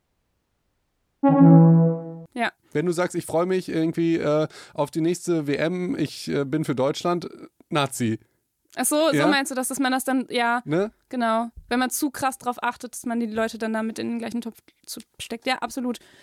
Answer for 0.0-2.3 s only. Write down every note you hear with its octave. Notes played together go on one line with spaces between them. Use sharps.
C#4
D#3
C#4
E3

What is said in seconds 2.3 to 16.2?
Ja. Wenn du sagst, ich freue mich irgendwie äh, auf die nächste WM, ich äh, bin für Deutschland, äh, Nazi, Achso, so Ja. meinst du das, dass man das dann, ja, ne? genau. Wenn man zu krass drauf achtet, dass man die Leute dann damit in den gleichen Topf steckt. Ja, absolut.